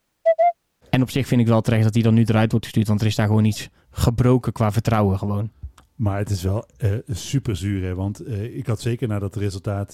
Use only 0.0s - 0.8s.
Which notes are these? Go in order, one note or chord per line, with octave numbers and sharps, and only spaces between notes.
E5
E5
F5